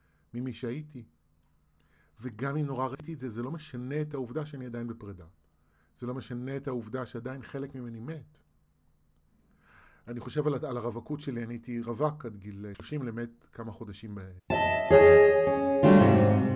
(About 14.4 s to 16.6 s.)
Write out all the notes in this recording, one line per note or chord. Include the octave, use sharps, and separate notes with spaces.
D#5 E5 A5
G#4 C#5 D#5 G#5
C#4
F#3 G3 A3 D4 F4
G#2 C3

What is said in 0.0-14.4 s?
ממי שהייתי. וגם אם נורא רציתי את זה, זה לא משנה את העובדה שאני עדיין בפרידה. זה לא משנה את העובדה שעדיין חלק ממני מת. אני חושב על, על הרווקות שלי, אני הייתי רווק עד גיל 30, למת כמה חודשים